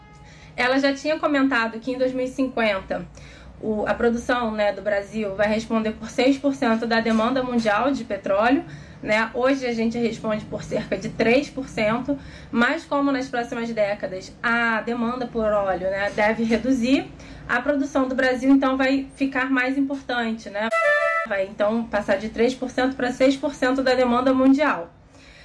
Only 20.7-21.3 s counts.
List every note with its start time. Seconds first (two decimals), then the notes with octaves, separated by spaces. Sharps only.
20.71 E5
20.83 D5
21.00 E5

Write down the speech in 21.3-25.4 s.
vai então passar de 3% para 6% da demanda mundial.